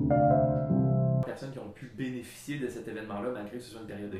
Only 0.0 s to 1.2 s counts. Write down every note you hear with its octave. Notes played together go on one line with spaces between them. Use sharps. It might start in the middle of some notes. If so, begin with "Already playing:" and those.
Already playing: E1 D2 C3
D5 F5
C5 E5
C2 C3 E3 G3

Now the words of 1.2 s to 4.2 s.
personnes qui ont pu bénéficier de cet événement-là, malgré que ce soit une période de